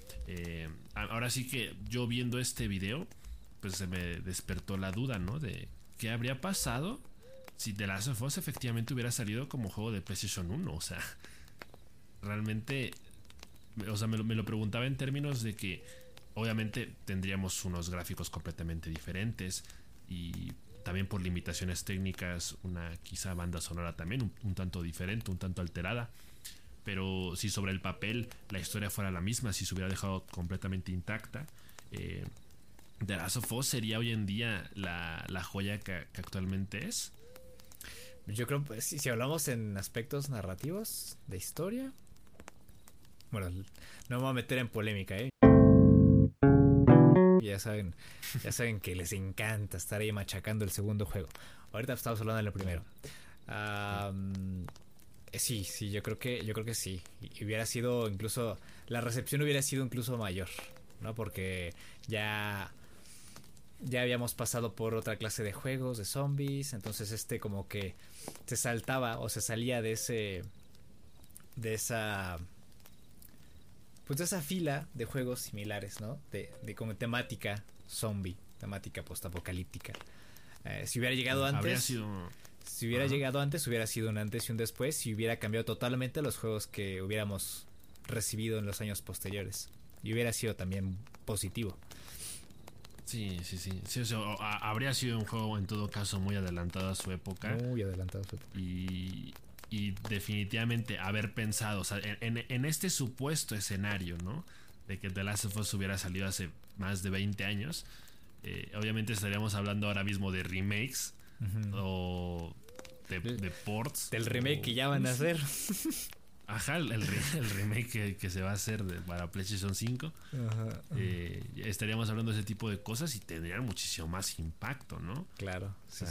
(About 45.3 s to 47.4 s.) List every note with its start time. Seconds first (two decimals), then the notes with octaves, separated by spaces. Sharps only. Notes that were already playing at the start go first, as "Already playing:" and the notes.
45.43 G1 C2 A3 C4
46.43 D#1 C#3
46.88 B2 D3 E3
47.16 F#3